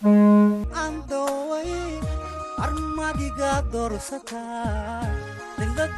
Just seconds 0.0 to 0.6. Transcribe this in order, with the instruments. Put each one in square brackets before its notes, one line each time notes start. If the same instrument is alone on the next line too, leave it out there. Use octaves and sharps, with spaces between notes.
[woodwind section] G#3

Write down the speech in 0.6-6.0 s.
aan dooway armadiga doorsataa